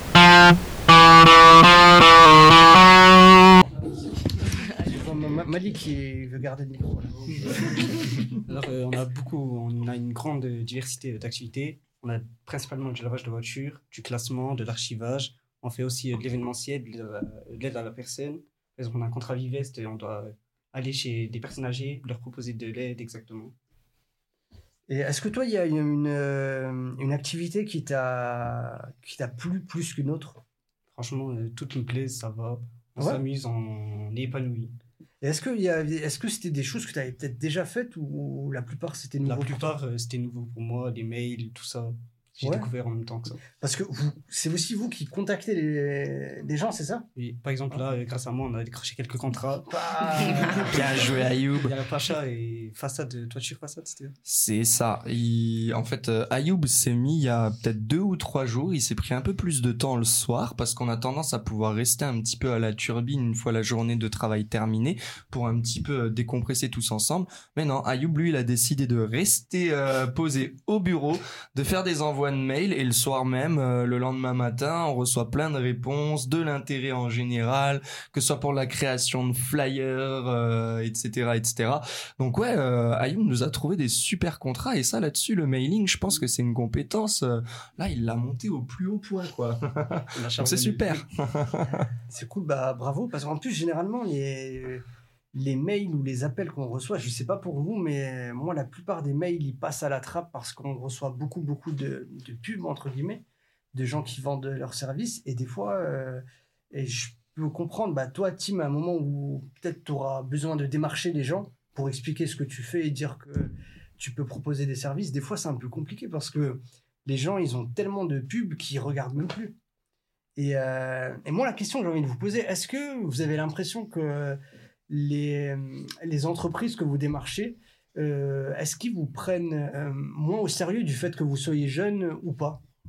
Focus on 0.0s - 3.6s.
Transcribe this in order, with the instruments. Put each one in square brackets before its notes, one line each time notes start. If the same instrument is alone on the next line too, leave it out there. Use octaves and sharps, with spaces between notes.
[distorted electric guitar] F3
E3
E3
F3
E3
D#3
E3
F#3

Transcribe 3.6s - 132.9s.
hein. Je vois Ma- Ma- Malik qui veut garder le micro. là. Alors, euh, on a beaucoup, on a une grande diversité d'activités. On a principalement du lavage de voiture, du classement, de l'archivage. On fait aussi de l'événementiel, de la- de l'aide à la personne. Par exemple, on a un contrat Vivest et on doit aller chez des personnes âgées, leur proposer de l'aide exactement. Et est-ce que toi, il y a une, euh, une activité qui t'a plu plus qu'une autre? Franchement, euh, toutes me plaisent, ça va. On Ouais. s'amuse, on est épanoui. Est-ce que est-ce que c'était des choses que tu avais peut-être déjà faites ou la plupart c'était nouveau La plupart, euh, c'était nouveau pour moi, les mails, tout ça. J'ai Ouais. découvert en même temps que ça. Parce que vous- c'est aussi vous qui contactez les, les gens, c'est ça? Oui, par exemple, là, euh, grâce à moi, on a décroché quelques contrats. Bien joué, Ayoub. Il y a la Pacha et façade, toiture façade, c'était. C'est ça. Il- En fait, euh, Ayoub s'est mis il y a peut-être deux ou trois jours. Il s'est pris un peu plus de temps le soir parce qu'on a tendance à pouvoir rester un petit peu à la turbine une fois la journée de travail terminée pour un petit peu euh, décompresser tous ensemble. Mais non, Ayoub, lui, il a décidé de rester euh, posé au bureau, de faire des envois de mails et le soir même, euh, le lendemain matin, on reçoit plein de réponses, de l'intérêt en général, que ce soit pour la création de flyers, euh, etc., etc. Donc ouais, euh, Ayoub nous a trouvé des super contrats et ça là-dessus, le mailing, je pense que c'est une compétence. euh, là, il l'a monté au plus haut point, quoi. Donc c'est super. C'est cool, bah bravo, parce qu'en plus, généralement, les, les mails ou les appels qu'on reçoit, je sais pas pour vous, mais moi, la plupart des mails, ils passent à la trappe parce qu'on reçoit beaucoup, beaucoup de, pubs, entre guillemets, de gens qui vendent leurs services, et des fois, euh, et je peux comprendre, bah toi, Tim, à un moment où peut-être tu auras besoin de démarcher les gens pour expliquer ce que tu fais et dire que tu peux proposer des services, des fois, c'est un peu compliqué parce que les gens, ils ont tellement de pubs qu'ils regardent même plus. Et, euh, et moi, la question que j'ai envie de vous poser, est-ce que vous avez l'impression que les, les entreprises que vous démarchez, euh, est-ce qu'ils vous prennent euh, moins au sérieux du fait que vous soyez jeune ou pas?